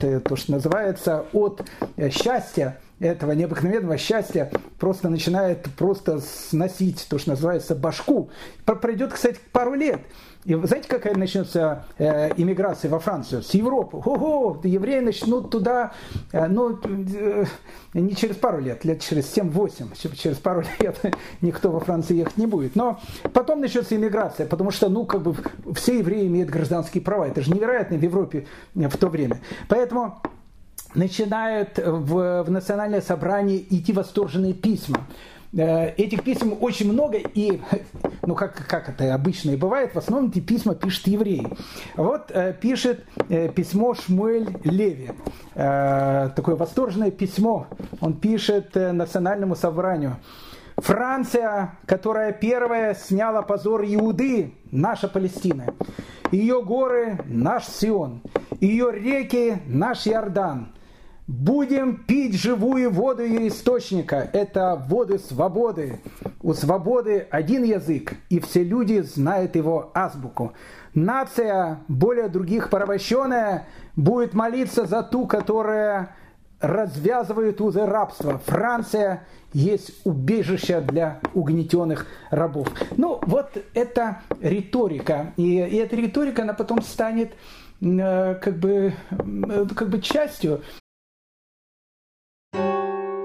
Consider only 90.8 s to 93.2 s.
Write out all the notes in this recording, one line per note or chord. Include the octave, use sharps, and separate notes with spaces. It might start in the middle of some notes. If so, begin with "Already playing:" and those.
G3 F#4 G4 C#5 A5